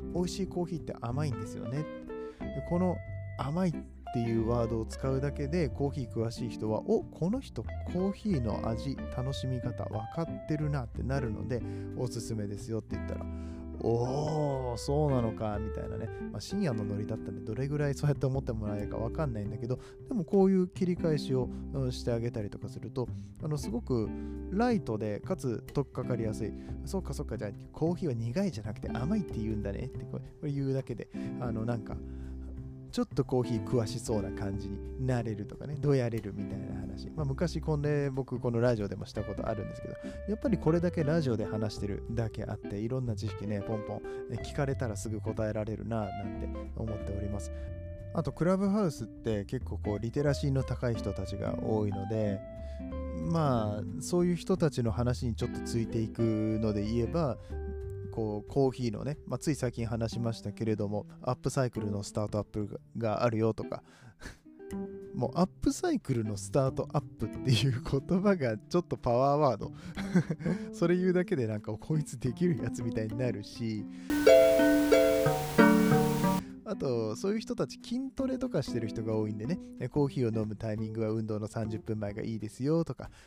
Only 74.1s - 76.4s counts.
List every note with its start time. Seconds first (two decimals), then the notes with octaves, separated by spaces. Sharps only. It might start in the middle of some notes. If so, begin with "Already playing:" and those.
Already playing: D4
74.27 A4 C5 E5
74.59 D4
74.92 A4 C5 E5
75.26 D3
75.58 F#3 A3 D4 A4
75.91 D3
76.24 F#3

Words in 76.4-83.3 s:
あと、そういう人たち筋トレとかしてる人が多いんでね、コーヒーを飲むタイミングは運動の30分前がいいですよとか、